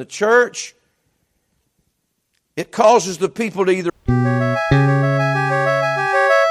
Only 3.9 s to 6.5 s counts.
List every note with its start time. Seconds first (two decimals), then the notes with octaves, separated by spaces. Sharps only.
4.08 B2 G4
4.25 C#5
4.40 E5
4.55 G#5
4.71 C#3 G4
4.87 C#5
5.02 E5
5.19 G#5
5.35 G4
5.50 C#5
5.66 E5
5.82 G#5
5.97 G4
6.13 C#5
6.29 E5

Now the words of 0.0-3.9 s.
the church, it causes the people to either